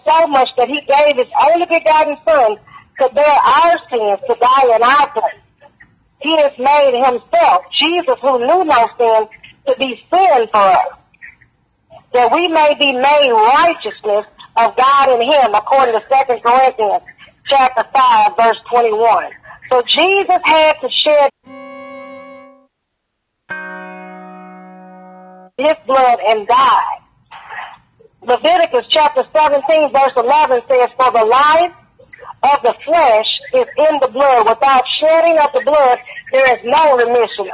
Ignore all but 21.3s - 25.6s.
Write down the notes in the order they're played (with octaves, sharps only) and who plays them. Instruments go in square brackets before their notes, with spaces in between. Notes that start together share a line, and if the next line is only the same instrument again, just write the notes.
[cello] C4 C#5
[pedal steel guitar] F#3 D#4 F#4 G6